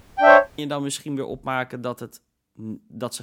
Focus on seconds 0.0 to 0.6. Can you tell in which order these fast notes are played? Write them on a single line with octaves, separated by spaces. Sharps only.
G5 D4 E5 C5 C#5